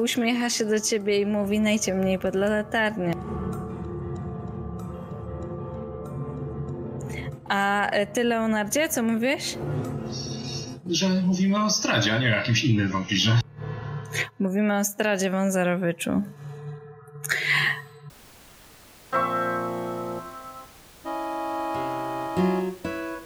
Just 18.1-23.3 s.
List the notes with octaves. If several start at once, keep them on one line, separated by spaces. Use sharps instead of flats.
A#2 F3 C4 E5 C#6
C#4 E4 D#5
C3
F#3 F4
E4 B4 C#5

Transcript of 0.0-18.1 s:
uśmiecha się do ciebie i mówi najciemniej pod latarnię. A ty, Leonardzie, co mówisz? Że mówimy o Stradzie, a nie o jakimś innym wampirze. Mówimy o Stradzie Wązarowyczu.